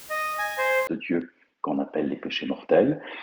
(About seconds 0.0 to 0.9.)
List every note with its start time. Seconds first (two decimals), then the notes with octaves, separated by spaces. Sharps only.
0.10 D#5
0.39 G#5
0.58 C5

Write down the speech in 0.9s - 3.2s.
de Dieu, qu'on appelle les péchés mortels,